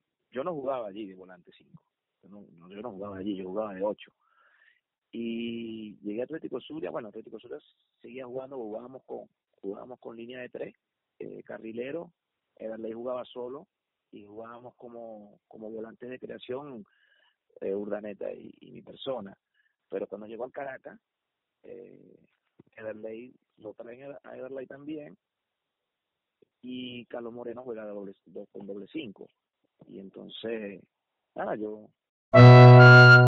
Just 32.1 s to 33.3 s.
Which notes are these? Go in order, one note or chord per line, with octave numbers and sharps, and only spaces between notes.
B2 E5
F6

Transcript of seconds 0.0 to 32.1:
Yo no jugaba allí de volante 5. Yo no, yo no jugaba allí, yo jugaba de 8. Y llegué a Atlético Zulia, bueno, Atlético Zulia seguía jugando, jugábamos con jugábamos con línea de tres, eh, carrilero, Ederley jugaba solo y jugábamos como, como volantes de creación eh, Urdaneta y, mi persona. Pero cuando llegó al Caracas, eh, Ederley lo traen a Ederley también y Carlos Moreno juega doble, do- con doble cinco. Y entonces, nada, yo